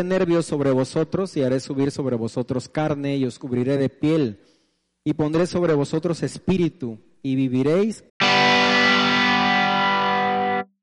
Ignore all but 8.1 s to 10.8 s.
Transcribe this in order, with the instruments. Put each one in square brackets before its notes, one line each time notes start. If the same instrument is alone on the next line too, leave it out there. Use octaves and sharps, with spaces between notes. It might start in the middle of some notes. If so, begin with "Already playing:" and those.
[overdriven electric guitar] G3 B3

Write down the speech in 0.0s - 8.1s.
nervios sobre vosotros y haré subir sobre vosotros carne y os cubriré de piel. Y pondré sobre vosotros espíritu y viviréis